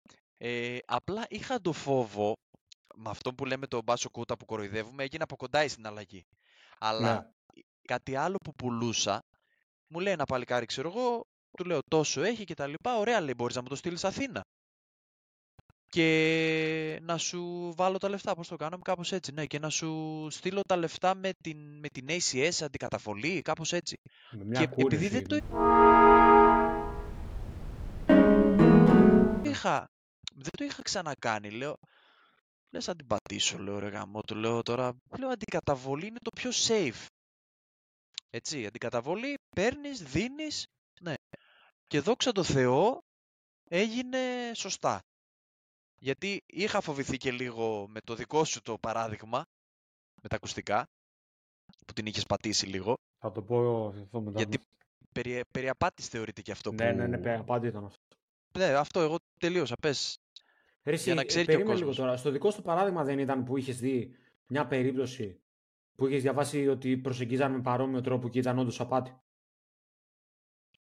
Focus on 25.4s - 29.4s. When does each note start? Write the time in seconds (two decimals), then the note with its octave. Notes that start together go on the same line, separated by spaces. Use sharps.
25.52 A#3 E4 G#4
28.09 G3 G#3 C#4 D#4
28.59 E3 G#3 A#3 B3
28.86 G#2 B2 D3 F#3 A3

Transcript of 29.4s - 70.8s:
είχα, δεν το είχα ξανακάνει, λέω, λες να την πατήσω, λέω ρε γαμό, του λέω τώρα, λέω αντικαταβολή είναι το πιο safe. Έτσι, αντικαταβολή παίρνεις, δίνεις, ναι. Και δόξα τω Θεώ έγινε σωστά. Γιατί είχα φοβηθεί και λίγο με το δικό σου το παράδειγμα, με τα ακουστικά, που την είχες πατήσει λίγο, Θα το πω αυτό μετά. γιατί περί, περί απάτης θεωρείται και αυτό Ναι, που... ναι, ναι, παι- απάντη ήταν αυτό. Ναι, αυτό εγώ τελείωσα, πες. Ρε, Για να εσύ, ξέρει και ο περίμενε λίγο κόσμος. τώρα. Στο δικό σου παράδειγμα δεν ήταν που είχες δει μια περίπτωση που είχες διαβάσει ότι προσεγγίζαν με παρόμοιο τρόπο και ήταν όντως απάτη;